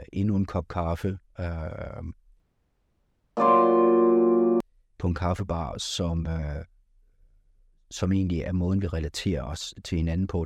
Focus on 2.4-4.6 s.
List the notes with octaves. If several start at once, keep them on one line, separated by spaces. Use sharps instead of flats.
A#2 F#3 D5 C6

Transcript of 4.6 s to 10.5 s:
på en kaffebar, som, øh, som egentlig er måden, vi relaterer os til hinanden på.